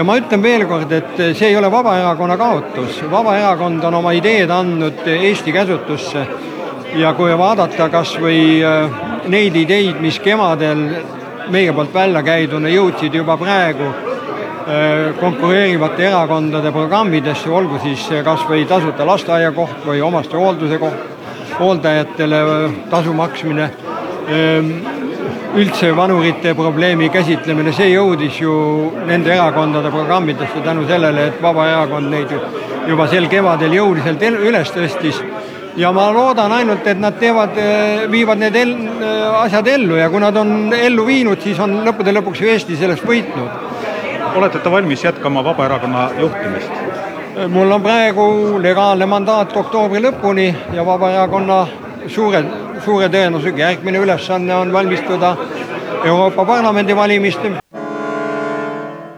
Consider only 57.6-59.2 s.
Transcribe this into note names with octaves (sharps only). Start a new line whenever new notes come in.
D3 E3 G#3 A3 C#5 F5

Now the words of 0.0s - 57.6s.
ma ütlen veel kord, et see ei ole Vabaerakonna kaotus, Vabaerakond on oma ideed andnud Eesti käsutusse ja kui vaadata kas või neid ideid, mis kevadel meie poolt välja käiduna jõudsid juba praegu konkureerivate erakondade programmidesse, olgu siis kas või tasuta lasteaiakoht või omastehoolduse koht, hooldajatele tasu maksmine, üldse vanurite probleemi käsitlemine, see jõudis ju nende erakondade programmidesse tänu sellele, et Vabaerakond neid juba sel kevadel jõuliselt üles tõstis ja ma loodan ainult, et nad teevad, viivad need el, asjad ellu ja kui nad on ellu viinud, siis on lõppude lõpuks ju Eesti sellest võitnud. olete te valmis jätkama Vabaerakonna juhtimist? mul on praegu legaalne mandaat oktoobri lõpuni ja Vabaerakonna suure, suure tõenäosusega järgmine ülesanne on valmistuda Euroopa Parlamendi valimisteks,